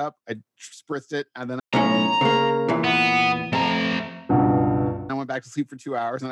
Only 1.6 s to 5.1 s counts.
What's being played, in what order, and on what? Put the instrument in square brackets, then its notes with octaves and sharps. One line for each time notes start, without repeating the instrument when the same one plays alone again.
[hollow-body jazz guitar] B1 A2 C#4 [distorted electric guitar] A#5
[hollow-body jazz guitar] C#3 A#3
E2 A#2 E3
[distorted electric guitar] B3
[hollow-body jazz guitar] F2 [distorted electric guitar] A3 A#5
[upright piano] C#2 G2 B2